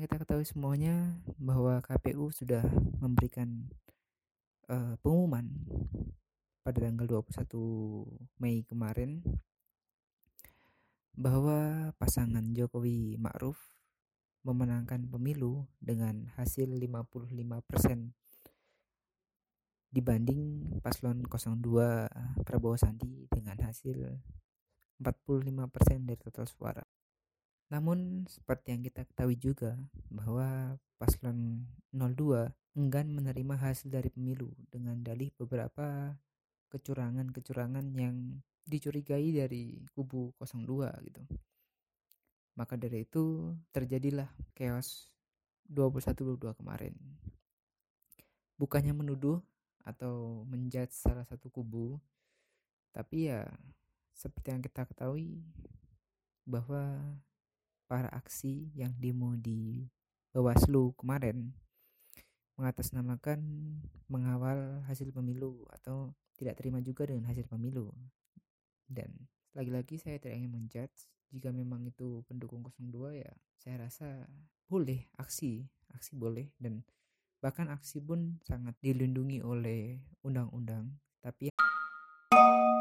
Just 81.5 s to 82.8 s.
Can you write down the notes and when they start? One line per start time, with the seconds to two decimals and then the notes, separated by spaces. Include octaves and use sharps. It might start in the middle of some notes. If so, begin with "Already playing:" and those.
81.59 D#6 F6
82.32 A#3 D#5 F#5 D#6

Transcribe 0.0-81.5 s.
kita ketahui semuanya bahwa KPU sudah memberikan uh, pengumuman pada tanggal 21 Mei kemarin bahwa pasangan Jokowi Ma'ruf memenangkan pemilu dengan hasil 55% dibanding paslon 02 Prabowo Sandi dengan hasil 45% dari total suara. Namun seperti yang kita ketahui juga bahwa paslon 02 enggan menerima hasil dari pemilu dengan dalih beberapa kecurangan-kecurangan yang dicurigai dari kubu 02 gitu. Maka dari itu terjadilah chaos 21-22 kemarin. Bukannya menuduh atau menjudge salah satu kubu, tapi ya seperti yang kita ketahui bahwa para aksi yang demo di Bawaslu kemarin mengatasnamakan mengawal hasil pemilu atau tidak terima juga dengan hasil pemilu. Dan lagi-lagi saya tidak ingin menjudge jika memang itu pendukung 02 ya saya rasa boleh aksi aksi boleh dan bahkan aksi pun sangat dilindungi oleh undang-undang. Tapi